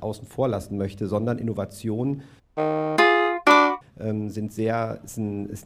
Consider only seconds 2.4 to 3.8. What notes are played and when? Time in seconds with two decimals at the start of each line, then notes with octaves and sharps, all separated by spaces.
2.58 D#3
2.98 F4 G#4
3.47 D4 F#4 B5 D6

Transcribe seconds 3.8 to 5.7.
ähm, sind sehr, ist, ein, ist